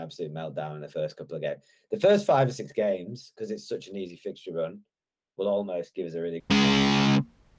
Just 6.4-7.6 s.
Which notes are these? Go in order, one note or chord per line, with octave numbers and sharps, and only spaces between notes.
C#3 G#3